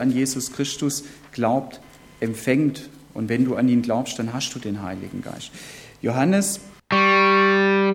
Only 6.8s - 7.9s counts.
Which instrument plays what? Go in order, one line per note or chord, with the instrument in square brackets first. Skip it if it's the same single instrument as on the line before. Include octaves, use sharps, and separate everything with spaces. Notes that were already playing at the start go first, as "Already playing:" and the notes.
[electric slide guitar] G3 [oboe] C#6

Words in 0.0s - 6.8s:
an Jesus Christus glaubt, empfängt. Und wenn du an ihn glaubst, dann hast du den Heiligen Geist. Johannes